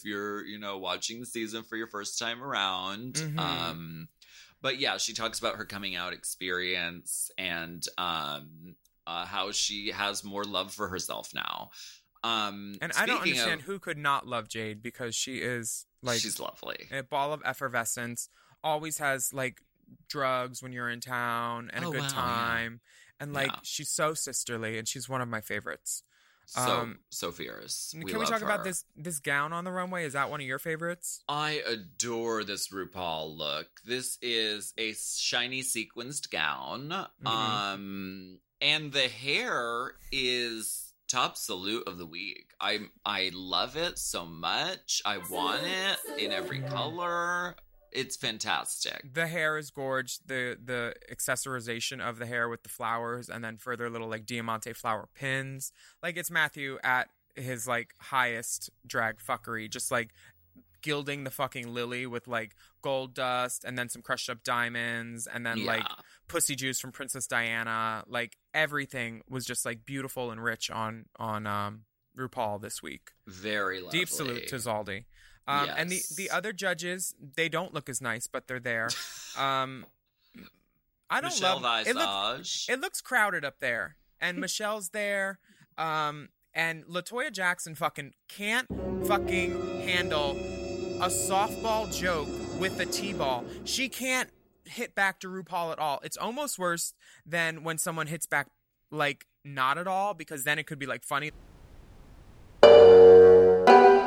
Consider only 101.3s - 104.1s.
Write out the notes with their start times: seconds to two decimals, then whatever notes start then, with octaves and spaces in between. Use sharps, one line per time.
102.63 F#2 D5
103.67 B3 G4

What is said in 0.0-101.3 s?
you're, you know, watching the season for your first time around. Mhm. Um, but yeah, she talks about her coming out experience and um, uh, how she has more love for herself now. Um, And I don't understand of- who could not love Jade because she is like she's lovely. a ball of effervescence. Always has like drugs when you're in town and Oh, a good wow, yeah. time. And like Yeah. she's so sisterly and she's one of my favorites. So Um, so fierce. Can We we, love talk about this this gown on the runway? Is that one of your favorites? I adore this RuPaul look. This is a shiny sequenced gown. Mm-hmm. Um and the hair is top salute of the week. I I love it so much. I want it in every color. It's fantastic. The hair is gorge. The the accessorization of the hair with the flowers and then further little like diamante flower pins. Like it's Matthew at his like highest drag fuckery. Just like gilding the fucking lily with like gold dust and then some crushed up diamonds and then like pussy juice from Princess Diana. Like everything was just like beautiful and rich on on um RuPaul this week. Very lovely. Deep salute to Zaldy. Um, And the, the other judges, they don't look as nice, but they're there. Um, I don't Michelle love it. Looks, it looks crowded up there, and Michelle's there. Um, and Latoya Jackson fucking can't fucking handle a softball joke with a t-ball. She can't hit back to RuPaul at all. It's almost worse than when someone hits back like not at all because then it could be like funny